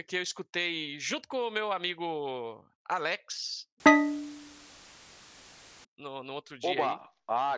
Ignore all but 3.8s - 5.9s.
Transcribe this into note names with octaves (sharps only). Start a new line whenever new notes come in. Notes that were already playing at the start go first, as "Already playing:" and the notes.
D4 D#5 D#6 B6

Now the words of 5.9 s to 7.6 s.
no, no outro dia. aí, Oba! Ah,